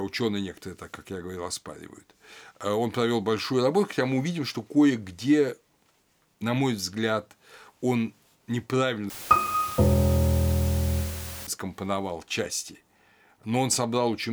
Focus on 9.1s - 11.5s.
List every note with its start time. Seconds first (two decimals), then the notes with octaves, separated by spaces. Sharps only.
9.31 D#6
9.78 E1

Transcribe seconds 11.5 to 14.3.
скомпоновал части, но он собрал очень